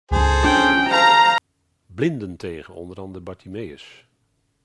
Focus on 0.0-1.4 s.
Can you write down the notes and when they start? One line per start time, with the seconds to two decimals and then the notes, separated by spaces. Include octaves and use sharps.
0.12 C#2 G2 G#4 A4 C5
0.44 C#4 D4 G5
0.91 A4 C5 F5 A#5